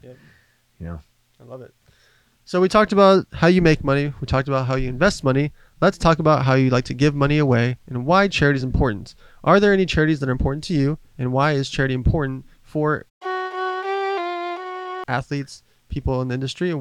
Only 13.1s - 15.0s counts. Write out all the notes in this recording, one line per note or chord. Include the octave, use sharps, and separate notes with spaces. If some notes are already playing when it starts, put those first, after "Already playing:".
F#4
F#4
G4
F4
F#4